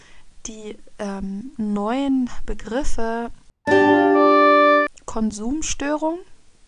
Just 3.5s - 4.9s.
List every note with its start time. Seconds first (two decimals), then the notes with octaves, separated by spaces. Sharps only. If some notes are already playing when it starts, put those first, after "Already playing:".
3.67 D4 G4 A5
3.92 F4
4.14 D5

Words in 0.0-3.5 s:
die ähm, neuen Begriffe